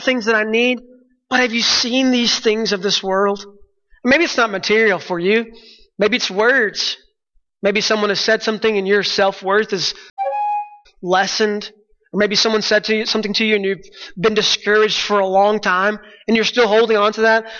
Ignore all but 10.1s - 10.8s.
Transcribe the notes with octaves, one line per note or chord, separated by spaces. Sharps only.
G5
C#5
G#5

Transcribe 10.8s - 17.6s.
lessened. Or maybe someone said to you, something to you and you've been discouraged for a long time and you're still holding on to that.